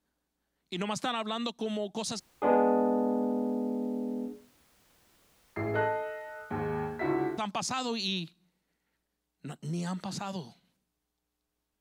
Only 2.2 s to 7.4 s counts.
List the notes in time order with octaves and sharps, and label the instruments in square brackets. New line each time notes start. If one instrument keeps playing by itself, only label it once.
[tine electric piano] G#3 B3 D4 G#4
[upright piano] A1 G#3 C7
A4 D#5 F#6
D#2 G#2
C#2 D3 E4 F#4 E5 B6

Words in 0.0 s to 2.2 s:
Y nomás están hablando como cosas